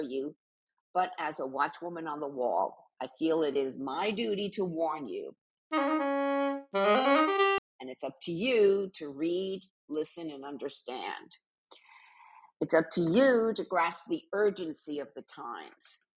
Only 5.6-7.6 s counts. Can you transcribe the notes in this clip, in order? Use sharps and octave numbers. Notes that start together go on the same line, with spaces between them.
D#4
C#4
D#4
C#4
G3
G#3
C4
C#4
D#4
G4
G4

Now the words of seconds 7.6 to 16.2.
and it's up to you to read, listen, and understand. It's up to you to grasp the urgency of the times.